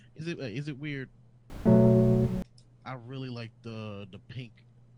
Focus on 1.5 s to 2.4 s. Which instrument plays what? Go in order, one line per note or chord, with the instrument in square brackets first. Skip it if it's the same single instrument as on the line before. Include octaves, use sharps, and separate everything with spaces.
[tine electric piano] B2 F#3 A3